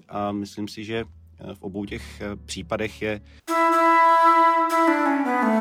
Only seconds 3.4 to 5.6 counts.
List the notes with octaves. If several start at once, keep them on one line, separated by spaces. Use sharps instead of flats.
E4
E4
E4
D4
C#4
B3
A3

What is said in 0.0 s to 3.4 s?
a myslím si, že eh, v obou těch eh, případech je,